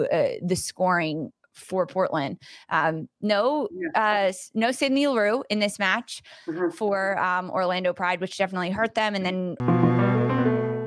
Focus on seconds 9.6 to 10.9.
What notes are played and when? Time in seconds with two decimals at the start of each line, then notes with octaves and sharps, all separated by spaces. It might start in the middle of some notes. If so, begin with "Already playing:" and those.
Already playing: B2
9.68 F3
9.83 F3
9.99 G3
10.15 A3
10.29 C4
10.38 B3
10.45 A3